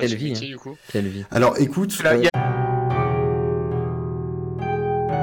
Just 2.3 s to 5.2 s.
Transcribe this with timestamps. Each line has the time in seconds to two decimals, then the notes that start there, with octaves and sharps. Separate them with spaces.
2.34 C2 B2 G5 A#5
2.90 E2 C#3 F#4 G4 D6
3.71 B2
4.58 G#3 G5
5.09 G#1 F#5